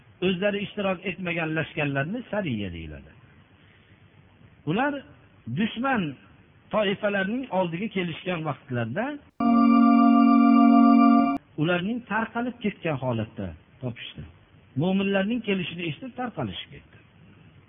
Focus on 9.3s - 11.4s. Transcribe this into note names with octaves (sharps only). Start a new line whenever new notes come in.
A#3 C#4 F5 D6